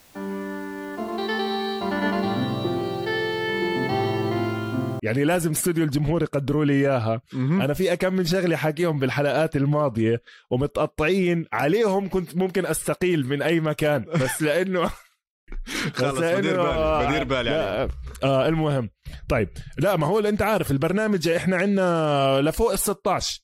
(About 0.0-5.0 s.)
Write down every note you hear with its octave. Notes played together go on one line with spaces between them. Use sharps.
G3 D4
A3 F4
F4
G4
A4
G4
G3 F4
G3 D4
A3 D4
G3 F4
A2 G4
C3
F3
A4
G3
F3
C3
A2 G4
F4
C3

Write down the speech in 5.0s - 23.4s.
يعني لازم استوديو الجمهور يقدروا لي إياها. أنا في أكم من شغلة حاكيهم بالحلقات الماضية ومتقطعين عليهم كنت ممكن أستقيل من أي مكان بس لأنه خلص بدير بالي بدير بالي آه المهم. طيب لا ما هو أنت عارف البرنامج إحنا عندنا لفوق ال 16